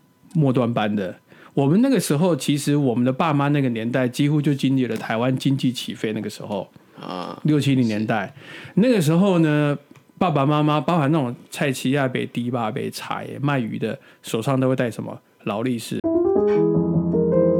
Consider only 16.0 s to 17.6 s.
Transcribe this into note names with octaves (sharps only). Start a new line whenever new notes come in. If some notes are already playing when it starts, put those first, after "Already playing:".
E4
F4
G4
G#3 G#4
E3
F2
F2
G#3 A#4
E3 C5